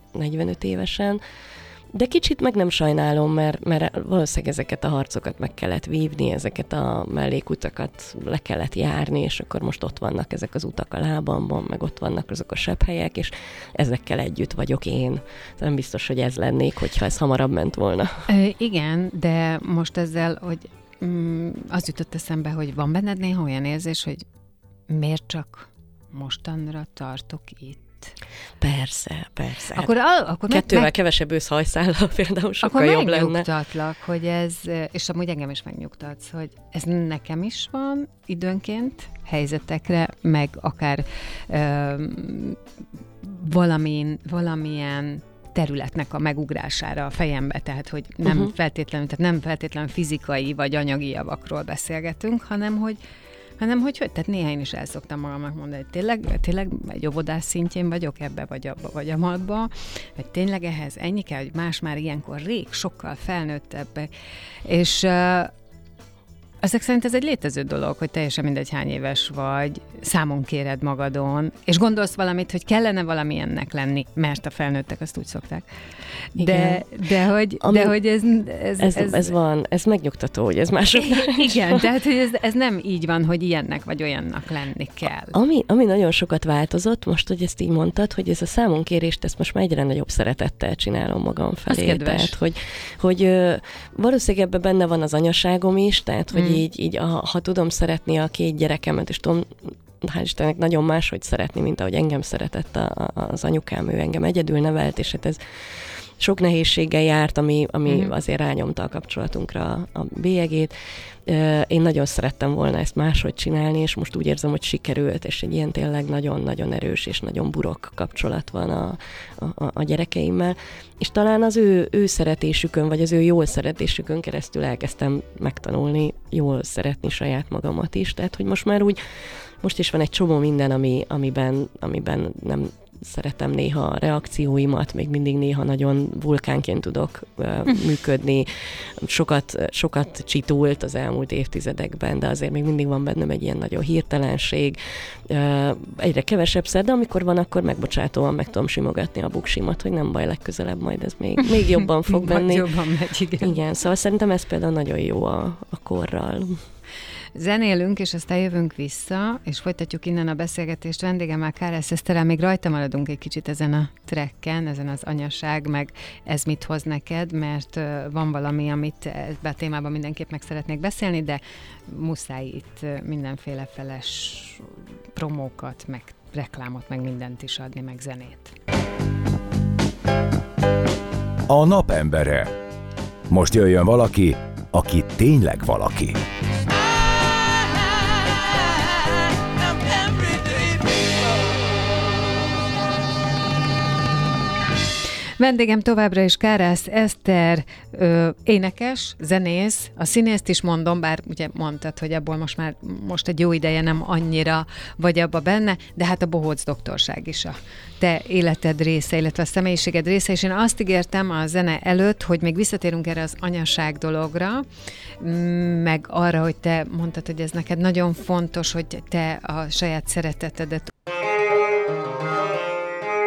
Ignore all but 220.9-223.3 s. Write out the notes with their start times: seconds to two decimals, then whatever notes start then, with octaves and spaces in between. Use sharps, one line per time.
221.07 F3
221.22 G#3
221.39 G#3
221.50 G3
221.55 G#3
221.71 G3
221.88 D#3
222.04 C3
222.20 D#3
222.31 G#3
222.37 G3
222.53 F3
223.02 G#3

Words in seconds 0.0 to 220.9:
45 évesen, de kicsit meg nem sajnálom, mert, mert valószínűleg ezeket a harcokat meg kellett vívni, ezeket a mellékutakat le kellett járni, és akkor most ott vannak ezek az utak a lábamban, meg ott vannak azok a sebb helyek, és ezekkel együtt vagyok én. Nem biztos, hogy ez lennék, hogyha ez hamarabb ment volna. Ö, igen, de most ezzel, hogy mm, az jutott eszembe, hogy van benned néha olyan érzés, hogy miért csak mostanra tartok itt? Persze, persze. Akkor, a, akkor Kettővel meg, kevesebb őszhajszállal például sokkal akkor jobb lenne. Akkor hogy ez, és amúgy engem is megnyugtatsz, hogy ez nekem is van időnként helyzetekre, meg akár ö, valamin, valamilyen területnek a megugrására a fejembe, tehát hogy nem uh-huh. feltétlenül, tehát nem feltétlenül fizikai vagy anyagi javakról beszélgetünk, hanem hogy hanem hogy, hogy tehát néha én is el szoktam magamnak mondani, hogy tényleg, tényleg egy óvodás szintjén vagyok ebbe, vagy abba, vagy amatba, hogy tényleg ehhez ennyi kell, hogy más már ilyenkor rég sokkal felnőttebb, és ezek szerint ez egy létező dolog, hogy teljesen mindegy hány éves vagy, számon kéred magadon, és gondolsz valamit, hogy kellene valamilyennek lenni, mert a felnőttek azt úgy szokták. De, de, hogy, Ami, de hogy ez ez, ez, ez... ez van, ez megnyugtató, hogy ez mások. Igen, tehát hogy ez, ez nem így van, hogy ilyennek vagy olyannak lenni kell. Ami, ami nagyon sokat változott, most, hogy ezt így mondtad, hogy ez a számonkérést, ezt most már egyre nagyobb szeretettel csinálom magam felé. Az tehát, hogy, hogy valószínűleg ebben benne van az anyaságom is, tehát, hogy mm. Így, így a, ha tudom szeretni a két gyerekemet, és tudom hál' Istennek nagyon máshogy szeretni, mint ahogy engem szeretett a, a, az anyukám, ő engem egyedül nevelt, és hát ez sok nehézséggel járt, ami, ami uh-huh. azért rányomta a kapcsolatunkra a bélyegét. Én nagyon szerettem volna ezt máshogy csinálni, és most úgy érzem, hogy sikerült, és egy ilyen tényleg nagyon-nagyon erős és nagyon burok kapcsolat van a, a, a gyerekeimmel. És talán az ő, ő szeretésükön, vagy az ő jól szeretésükön keresztül elkezdtem megtanulni jól szeretni saját magamat is. Tehát, hogy most már úgy, most is van egy csomó minden, ami, amiben, amiben nem szeretem néha a reakcióimat, még mindig néha nagyon vulkánként tudok uh, működni. Sokat, sokat csitult az elmúlt évtizedekben, de azért még mindig van bennem egy ilyen nagyon hirtelenség. Egyre kevesebb szer, de amikor van, akkor megbocsátóan meg tudom simogatni a buksimat, hogy nem baj, legközelebb majd ez még, még jobban fog menni. jobban megy, igen. Igen, szóval szerintem ez például nagyon jó a, a korral. Zenélünk, és aztán jövünk vissza, és folytatjuk innen a beszélgetést vendégemmel, Káresz Eszterel, még rajta maradunk egy kicsit ezen a trekken, ezen az anyaság, meg ez mit hoz neked, mert van valami, amit ebben a témában mindenképp meg szeretnék beszélni, de muszáj itt mindenféle feles promókat, meg reklámot, meg mindent is adni, meg zenét. A napembere. Most jöjjön valaki, aki tényleg valaki. Vendégem továbbra is Kárász Eszter, ö, énekes, zenész, a színészt is mondom, bár ugye mondtad, hogy abból most már most egy jó ideje nem annyira vagy abba benne, de hát a bohóc doktorság is a te életed része, illetve a személyiséged része, és én azt ígértem a zene előtt, hogy még visszatérünk erre az anyaság dologra, meg arra, hogy te mondtad, hogy ez neked nagyon fontos, hogy te a saját szeretetedet